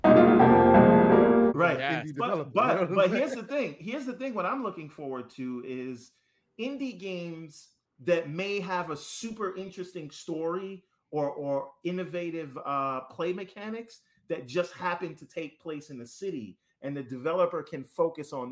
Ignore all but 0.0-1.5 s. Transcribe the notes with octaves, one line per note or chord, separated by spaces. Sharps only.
C2 A#2 G#3 D#4
F4
F4
F2 C3 F3 A#3 G4
C2 A#2 F3 G#3
A#2 G3 A#3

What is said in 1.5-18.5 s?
Right. Yes. But but, but here's the thing. Here's the thing. What I'm looking forward to is indie games that may have a super interesting story or or innovative uh, play mechanics that just happen to take place in the city and the developer can focus on